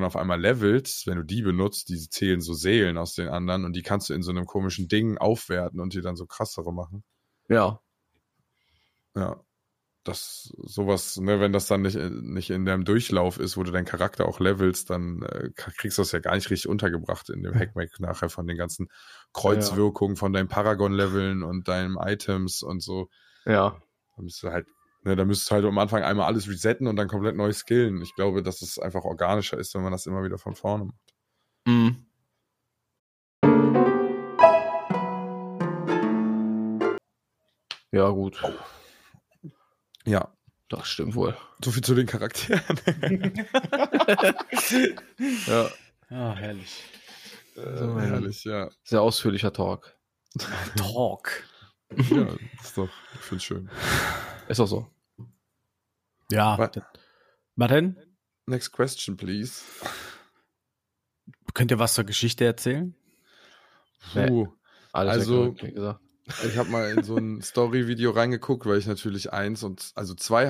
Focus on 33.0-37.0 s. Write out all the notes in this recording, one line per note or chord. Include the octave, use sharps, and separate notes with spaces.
C#3 A3 A#3 D4
B3 C4 F#4
G4
E5 G#5 B5
F#3 B4
D#2 F3
D#4 F4 A4 A#4 G#5 A5
A2 A3 D#4
F4 G4 A4 C#5 F5